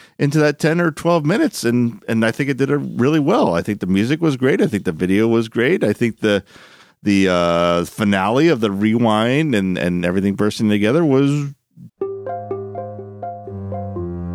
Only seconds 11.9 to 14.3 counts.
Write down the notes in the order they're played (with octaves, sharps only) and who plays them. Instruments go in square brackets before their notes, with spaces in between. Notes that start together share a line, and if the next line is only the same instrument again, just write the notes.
[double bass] G#2 [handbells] G4
[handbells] C5 F5
G4
C5 F5
G4
C5 F5
[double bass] G2 [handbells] G4
[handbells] C5 F5
[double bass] F2 [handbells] F4